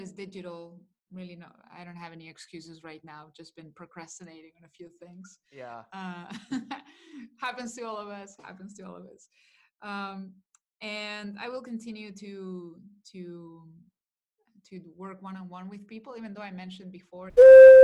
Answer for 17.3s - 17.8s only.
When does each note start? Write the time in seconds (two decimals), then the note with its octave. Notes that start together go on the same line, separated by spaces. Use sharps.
17.38 B4
17.42 C5